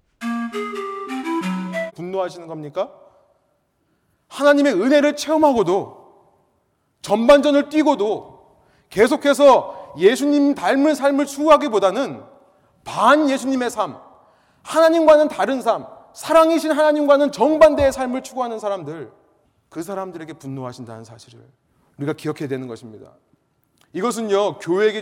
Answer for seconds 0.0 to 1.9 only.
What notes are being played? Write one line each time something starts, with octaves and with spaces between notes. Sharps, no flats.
A#3
G#4
G4
C4
E4
F#3
E5